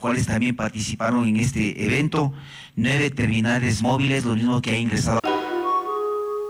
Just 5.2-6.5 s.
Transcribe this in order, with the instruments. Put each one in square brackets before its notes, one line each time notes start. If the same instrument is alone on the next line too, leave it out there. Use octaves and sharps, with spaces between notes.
[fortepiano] D#4 F#4 B4 [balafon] G4 F#5 B5
[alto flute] F4
C#6
G#4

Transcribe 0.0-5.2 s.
cuales también participaron en este evento, nueve terminales móviles, lo mismo que ha ingresado